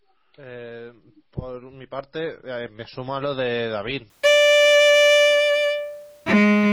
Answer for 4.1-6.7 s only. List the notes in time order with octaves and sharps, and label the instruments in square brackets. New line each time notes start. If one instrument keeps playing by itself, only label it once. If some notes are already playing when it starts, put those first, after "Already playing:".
[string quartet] D5
G#3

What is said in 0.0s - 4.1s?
Eh, por mi parte, eh, me sumo a lo de David.